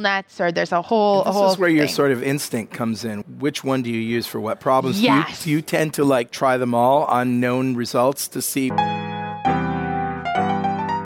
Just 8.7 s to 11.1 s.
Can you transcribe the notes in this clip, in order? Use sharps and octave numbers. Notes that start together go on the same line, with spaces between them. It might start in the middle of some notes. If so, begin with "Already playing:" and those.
Already playing: G#2 E3 G#3
G#5
E2 C3 E3 G3 B3 G5
F5
G2 E3 G3 B3 F#5
G5
G5
A5
A#5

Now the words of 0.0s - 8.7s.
nets. Or there's a whole. a This whole is where your sort of instinct comes in. Which one do you use for what problems? Yes. Do you, do you tend to like try them all on known results to see